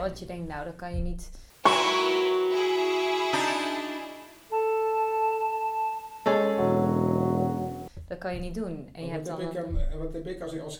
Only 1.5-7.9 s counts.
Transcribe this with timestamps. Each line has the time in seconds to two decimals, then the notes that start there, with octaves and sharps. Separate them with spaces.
1.65 F#3 E4 A#4 B4 C#6
2.51 E4 G#4
3.33 D4 D#4
4.52 A4 A5
6.26 G#3 C#4 A4
6.58 E1 F#3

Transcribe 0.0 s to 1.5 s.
Dat je denkt, nou, dat kan je niet,